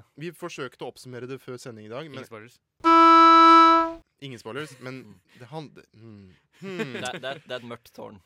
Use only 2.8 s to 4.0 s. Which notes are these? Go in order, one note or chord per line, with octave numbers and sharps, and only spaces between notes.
E4